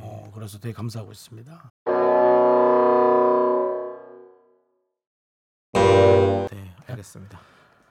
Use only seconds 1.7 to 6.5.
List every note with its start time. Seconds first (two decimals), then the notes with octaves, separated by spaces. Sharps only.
1.87 F#2 B2
5.75 G2 A#2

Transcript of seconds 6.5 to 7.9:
네 알겠습니다.